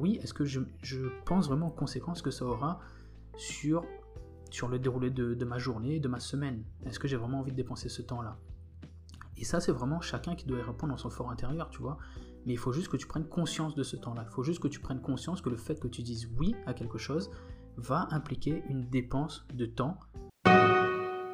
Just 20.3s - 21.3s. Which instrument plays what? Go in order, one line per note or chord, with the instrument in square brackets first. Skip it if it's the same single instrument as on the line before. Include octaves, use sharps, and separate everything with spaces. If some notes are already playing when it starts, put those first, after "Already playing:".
[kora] F#4 D#5